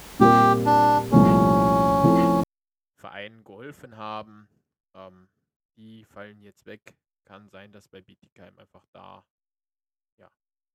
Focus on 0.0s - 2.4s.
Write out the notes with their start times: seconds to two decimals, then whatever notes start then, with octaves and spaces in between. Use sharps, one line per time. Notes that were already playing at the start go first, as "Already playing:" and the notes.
0.20 A#2 G3 C4 F4 G4 A#4
0.66 D4
1.12 C2 A#2 F3 A3 C#4
2.04 F3 A3 C4 E4 A4